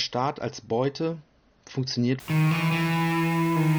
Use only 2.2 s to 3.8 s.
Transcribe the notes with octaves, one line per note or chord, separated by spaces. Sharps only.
D#3
E3
E3
D#3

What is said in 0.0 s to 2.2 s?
Staat als Beute funktioniert